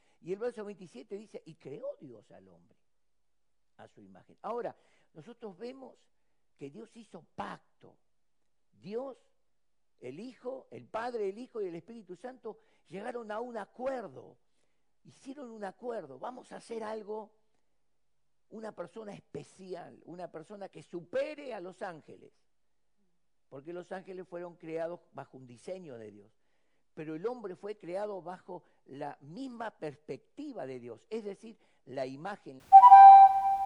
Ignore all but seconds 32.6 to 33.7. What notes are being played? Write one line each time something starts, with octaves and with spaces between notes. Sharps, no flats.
G5
B5
G5